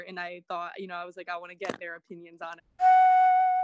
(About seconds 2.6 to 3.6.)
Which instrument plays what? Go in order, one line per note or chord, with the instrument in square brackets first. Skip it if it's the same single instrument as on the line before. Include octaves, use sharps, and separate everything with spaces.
[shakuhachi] F#5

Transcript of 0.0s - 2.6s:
And I thought, you know, I was like, I want to get their opinions on